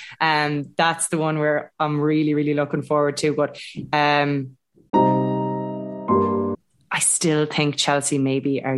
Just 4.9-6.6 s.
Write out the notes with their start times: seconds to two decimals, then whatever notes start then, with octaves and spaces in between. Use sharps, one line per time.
4.93 C3 G3 C4 D#4 A#5
6.08 G2 G3 A#3 C6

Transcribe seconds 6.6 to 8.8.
I still think Chelsea maybe are